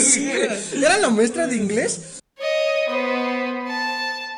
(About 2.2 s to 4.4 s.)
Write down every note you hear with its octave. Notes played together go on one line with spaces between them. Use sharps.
C#5 D#5
B3 C5
A5